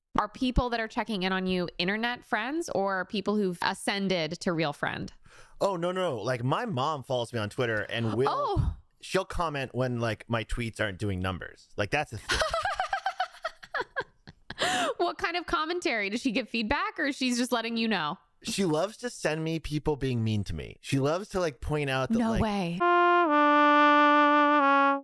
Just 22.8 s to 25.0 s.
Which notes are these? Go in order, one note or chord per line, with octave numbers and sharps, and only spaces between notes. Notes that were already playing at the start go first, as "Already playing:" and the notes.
Already playing: F4
D4
C#4